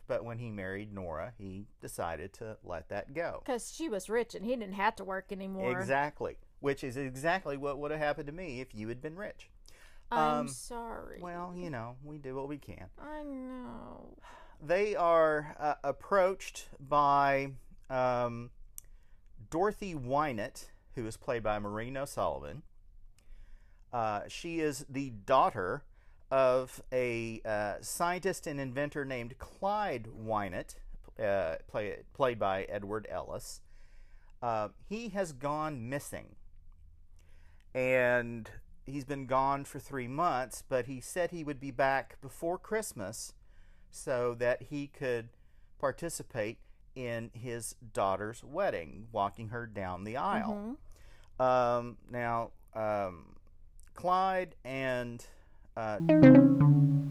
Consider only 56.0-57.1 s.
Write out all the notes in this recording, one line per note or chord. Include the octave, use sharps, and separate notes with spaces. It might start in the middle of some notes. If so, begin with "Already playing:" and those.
Already playing: E3
D#4
C#3 C4
C#4
D3